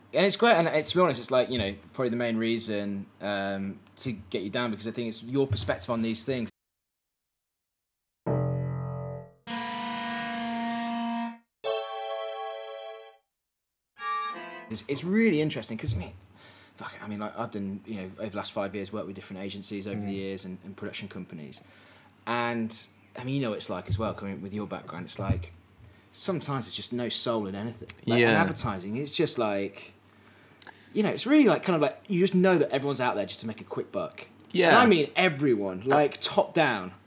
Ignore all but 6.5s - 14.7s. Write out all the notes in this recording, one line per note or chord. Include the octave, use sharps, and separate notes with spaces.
F1
A#3 B4
A4 C#5 E5 G5 C#6 G7
A4 G#5 D6 F6 A#6
F3 A3 B3 E4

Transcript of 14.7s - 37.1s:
It's, it's really interesting because I mean, fuck, it, I mean, like I've done you know over the last five years worked with different agencies over the years and, and production companies, and I mean you know what it's like as well coming with your background. It's like sometimes it's just no soul in anything. Like, Yeah. Advertising, it's just like. You know, it's really like kind of like you just know that everyone's out there just to make a quick buck. Yeah. And I mean everyone, like top down.